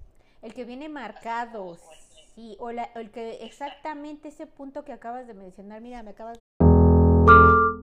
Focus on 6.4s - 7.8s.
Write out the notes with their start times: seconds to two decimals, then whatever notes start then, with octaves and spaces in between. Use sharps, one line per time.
6.60 E1
7.27 A4 D6 F6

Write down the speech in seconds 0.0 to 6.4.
El que viene marcado, Sí, o, la, el que exactamente ese punto que acabas de mencionar, mira, me acabas